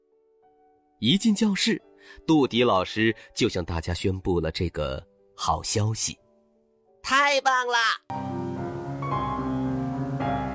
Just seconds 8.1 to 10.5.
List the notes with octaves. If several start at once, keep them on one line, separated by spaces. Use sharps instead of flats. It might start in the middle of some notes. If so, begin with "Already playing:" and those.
Already playing: G2 C3 G5 A#5
F3
C#2
C#3
C#6
C2 G#5 C6
C3
D#2
C#3
C2 F5 G#5